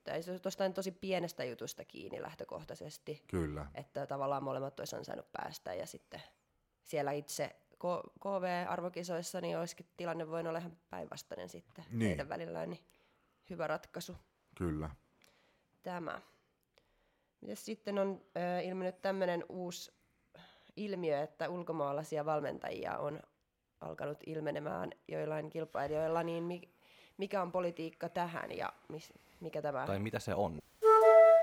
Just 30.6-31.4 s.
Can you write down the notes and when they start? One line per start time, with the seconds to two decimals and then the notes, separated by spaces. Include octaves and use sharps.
30.83 A4
31.02 E5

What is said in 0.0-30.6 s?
Tai se on jostain tosi pienestä jutusta kiinni lähtökohtaisesti, kyllä. että tavallaan molemmat olisi ansainnut päästä, ja sitten siellä itse KV-arvokisoissa, niin olisikin tilanne voinut olla ihan päinvastainen sitten Niin. heidän välillään, niin hyvä ratkaisu Kyllä. tämä. Mites sitten on ö, ilmennyt tämmöinen uusi ilmiö, että ulkomaalaisia valmentajia on alkanut ilmenemään joillain kilpailijoilla, niin mi- mikä on politiikka tähän ja mis- mikä tämä Tai mitä se on?